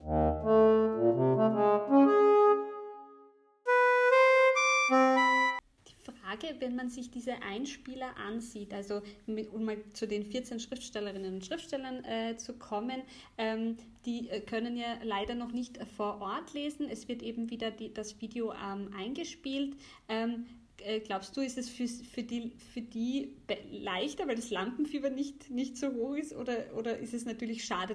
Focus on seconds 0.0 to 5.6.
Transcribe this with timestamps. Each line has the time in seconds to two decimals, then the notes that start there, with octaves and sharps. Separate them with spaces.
0.01 D#2
0.43 A3
0.95 A#2
1.14 C3
1.36 A3
1.52 G#3
1.90 C#4
2.06 G#4
3.67 B4
4.11 C5
4.56 D6
4.91 C4
5.16 B5